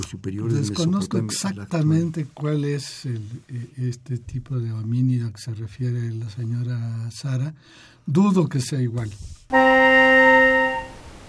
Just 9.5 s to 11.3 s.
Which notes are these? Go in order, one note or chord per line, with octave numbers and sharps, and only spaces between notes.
C4 A#5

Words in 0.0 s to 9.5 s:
Superior de Desconozco exactamente cuál es el, e, este tipo de homínido que se refiere la señora Sara. Dudo que sea igual.